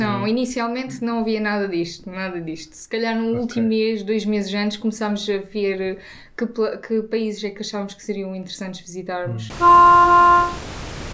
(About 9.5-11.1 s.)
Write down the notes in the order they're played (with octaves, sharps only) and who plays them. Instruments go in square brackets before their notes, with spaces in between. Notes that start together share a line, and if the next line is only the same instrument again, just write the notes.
[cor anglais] F4
F4